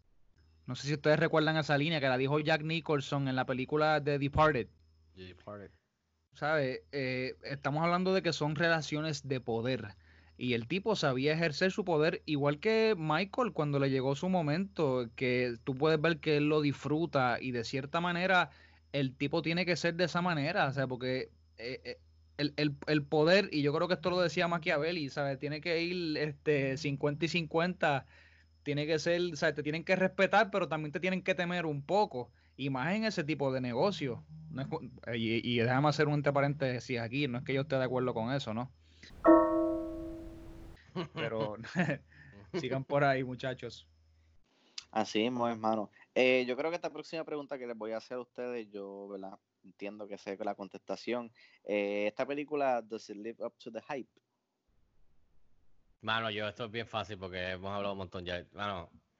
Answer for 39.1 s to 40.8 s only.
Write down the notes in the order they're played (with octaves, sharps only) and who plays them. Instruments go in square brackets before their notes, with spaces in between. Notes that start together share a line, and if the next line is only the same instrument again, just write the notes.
[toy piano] E4 C5 D#5 E5 C#6 E6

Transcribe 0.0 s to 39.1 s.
No sé si ustedes recuerdan esa línea que la dijo Jack Nicholson en la película The Departed. The Departed. ¿Sabe? Eh, estamos hablando de que son relaciones de poder. Y el tipo sabía ejercer su poder igual que Michael cuando le llegó su momento, que tú puedes ver que él lo disfruta y de cierta manera el tipo tiene que ser de esa manera, o sea, porque eh, eh, el, poder, y yo creo que esto lo decía Machiavelli, ¿sabes? Tiene que ir este, 50 y 50, tiene que ser, o sea, te tienen que respetar, pero también te tienen que temer un poco, y más en ese tipo de negocio. y, déjame hacer un entre paréntesis aquí, no es que yo esté de acuerdo con eso, ¿no?